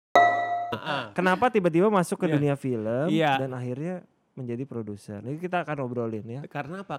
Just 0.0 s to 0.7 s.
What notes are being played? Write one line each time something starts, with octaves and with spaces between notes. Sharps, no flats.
F5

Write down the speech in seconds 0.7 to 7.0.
Ah, ah. Kenapa tiba-tiba masuk ke Iya. dunia film Iya. dan akhirnya menjadi produser. Ini kita akan obrolin ya. Karena apa?